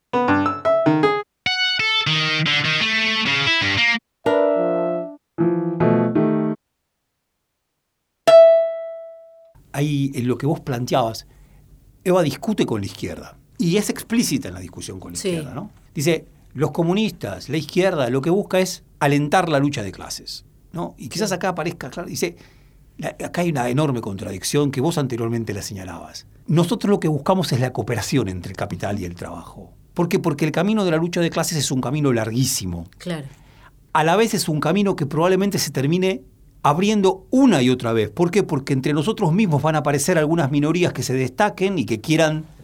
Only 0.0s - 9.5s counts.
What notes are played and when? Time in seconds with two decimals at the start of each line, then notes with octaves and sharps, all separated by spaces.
0.13 B3
0.28 G2
0.46 E6
0.65 E5
0.86 D#3
1.03 G#4
1.47 F#5
1.80 A4
2.07 D#3
2.47 D3
2.65 D#3
2.81 A3
3.27 C#3
3.47 E4
3.62 G2
3.78 A#3
4.26 D4 A#4 B4 E5
4.57 F3
5.38 E3 F3
5.80 B2 F3 A3
6.15 D#3 A3 G4
8.27 E5